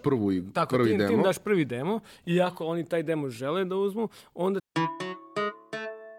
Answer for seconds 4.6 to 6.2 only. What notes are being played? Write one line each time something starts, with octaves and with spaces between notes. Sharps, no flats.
E3
F#3
G#3
A3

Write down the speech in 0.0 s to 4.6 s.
prvu i Tako, prvi ti, demo. Tako, ti im daš prvi demo i ako oni taj demo žele da uzmu, onda